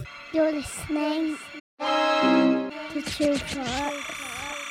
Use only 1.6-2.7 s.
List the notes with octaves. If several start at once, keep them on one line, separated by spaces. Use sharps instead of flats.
C#4 D#4 G#5 C6 E6
C2